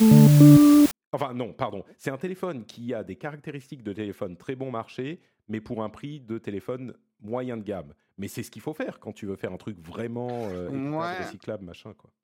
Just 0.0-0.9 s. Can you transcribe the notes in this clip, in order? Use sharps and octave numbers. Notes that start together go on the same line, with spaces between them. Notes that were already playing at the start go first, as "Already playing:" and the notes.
Already playing: A3
D3
D4